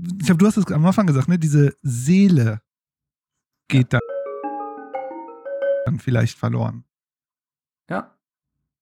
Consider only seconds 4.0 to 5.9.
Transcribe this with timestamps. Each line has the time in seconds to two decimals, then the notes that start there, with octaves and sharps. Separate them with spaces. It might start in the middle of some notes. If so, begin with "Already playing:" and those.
Already playing: A#4
4.09 C#5
4.26 G#4
4.44 D4
4.60 A4
4.77 C#4
4.94 C5 G5
5.11 E4
5.28 A#4
5.45 C#5
5.62 C#5